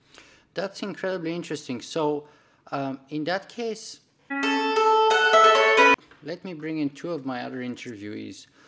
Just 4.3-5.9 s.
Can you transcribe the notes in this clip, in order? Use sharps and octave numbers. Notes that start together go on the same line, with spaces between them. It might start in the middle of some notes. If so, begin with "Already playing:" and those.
Already playing: C#4
A4
A4
A4 F#5
E5
A4
C#5
C#4 B4